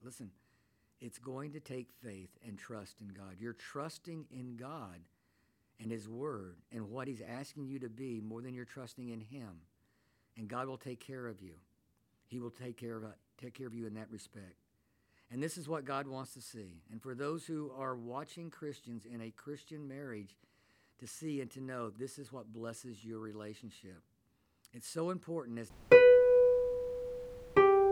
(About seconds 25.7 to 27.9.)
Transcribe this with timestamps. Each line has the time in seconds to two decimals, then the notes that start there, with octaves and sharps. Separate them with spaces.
25.91 B4
27.56 G4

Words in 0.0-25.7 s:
Listen, it's going to take faith and trust in God. You're trusting in God and His Word and what He's asking you to be more than you're trusting in Him. And God will take care of you. He will take care of, uh, take care of you in that respect. And this is what God wants to see. And for those who are watching Christians in a Christian marriage, to see and to know this is what blesses your relationship. It's so important as